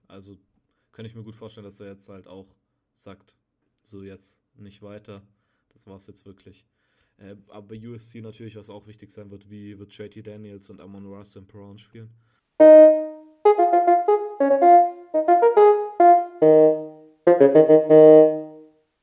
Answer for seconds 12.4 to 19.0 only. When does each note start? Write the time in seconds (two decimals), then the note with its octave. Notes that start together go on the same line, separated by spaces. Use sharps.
12.60 D#4
13.45 G#4
13.59 F4
13.73 F4
13.87 F4
14.08 G#4
14.40 C#4
14.50 C#4
14.62 F4
15.14 D#4
15.28 F4
15.42 A#4
15.57 G#4
16.00 F4
16.42 D#3
17.27 F3
17.41 C#3
17.55 D#3
17.69 D#3
17.90 D#3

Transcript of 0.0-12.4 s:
Also kann ich mir gut vorstellen, dass er jetzt halt auch sagt, so jetzt nicht weiter. Das war's jetzt wirklich. Äh, aber USC natürlich, was auch wichtig sein wird, wie wird JT Daniels und Amon Ross und Perron spielen.